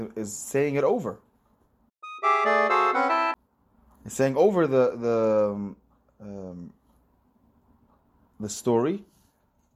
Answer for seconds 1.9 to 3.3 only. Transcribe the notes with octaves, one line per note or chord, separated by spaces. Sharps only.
D#6
G4 G#4 E5 D6
A3 G#4 D5
F#4 G#4 A4 C5 F5 E6
C4 C#4 B4 F#5
E4 E5 G5 A5